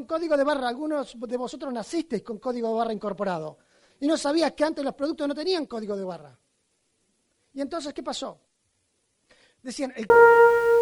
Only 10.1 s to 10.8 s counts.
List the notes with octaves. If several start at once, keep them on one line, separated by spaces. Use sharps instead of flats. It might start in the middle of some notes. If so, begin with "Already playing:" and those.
Already playing: A#4